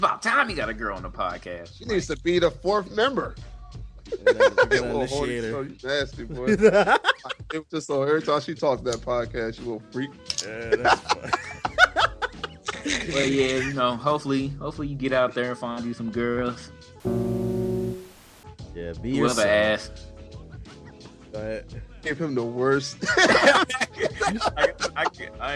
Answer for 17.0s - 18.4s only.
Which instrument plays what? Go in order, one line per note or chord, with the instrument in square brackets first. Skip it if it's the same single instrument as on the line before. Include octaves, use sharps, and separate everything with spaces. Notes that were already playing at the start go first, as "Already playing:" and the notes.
[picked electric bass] B1 A#2 [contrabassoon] F#3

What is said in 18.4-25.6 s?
yeah, be Whoever yourself. asked. Go ahead. Give him the worst. I, I, can't- I